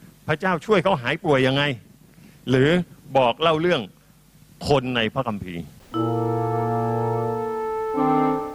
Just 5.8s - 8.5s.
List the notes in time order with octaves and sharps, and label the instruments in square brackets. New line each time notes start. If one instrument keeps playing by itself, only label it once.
[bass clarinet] A#2 [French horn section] A#3 [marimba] E4 [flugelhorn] A4
[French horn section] D#3 C4 [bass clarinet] D4